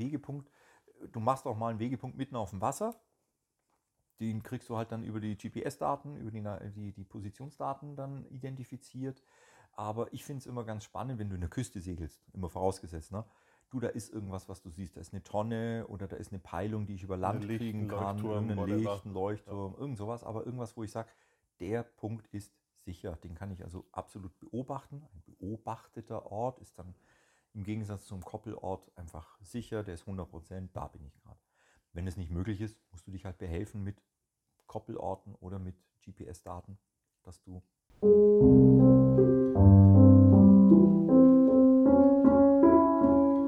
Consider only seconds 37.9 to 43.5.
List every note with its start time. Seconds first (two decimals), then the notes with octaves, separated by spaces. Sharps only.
38.02 G#3
38.40 C2
38.79 C4
39.18 G4
39.55 G2
39.94 C4
40.32 G3
40.71 E3
41.09 C4
41.48 C4
41.86 C#4
42.24 C#4
42.63 E4
43.01 C#4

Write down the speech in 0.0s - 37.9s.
Wegepunkt, du machst auch mal einen Wegepunkt mitten auf dem Wasser, den kriegst du halt dann über die GPS-Daten, über die, die, die Positionsdaten dann identifiziert. Aber ich finde es immer ganz spannend, wenn du in der Küste segelst, immer vorausgesetzt, ne? du, da ist irgendwas, was du siehst, da ist eine Tonne oder da ist eine Peilung, die ich über Land kriegen kann, irgendeinen Lichten, Leuchtturm, ja. irgend sowas, aber irgendwas, wo ich sage, der Punkt ist sicher. Den kann ich also absolut beobachten. Ein beobachteter Ort ist dann im Gegensatz zum Koppelort einfach sicher, der ist 100%, da bin ich gerade. Wenn es nicht möglich ist, musst du dich halt behelfen mit Koppelorten oder mit GPS-Daten, dass du